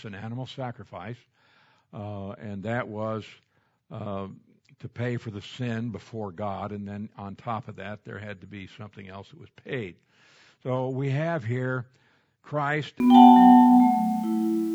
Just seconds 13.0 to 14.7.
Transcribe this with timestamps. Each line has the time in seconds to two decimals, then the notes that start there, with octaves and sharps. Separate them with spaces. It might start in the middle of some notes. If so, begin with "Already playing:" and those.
Already playing: B3 F#4
13.10 G5
13.14 F#5 A5
13.36 F#3
13.80 A3
14.24 E4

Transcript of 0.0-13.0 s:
an animal sacrifice, uh, and that was uh, to pay for the sin before God, and then on top of that, there had to be something else that was paid. So we have here Christ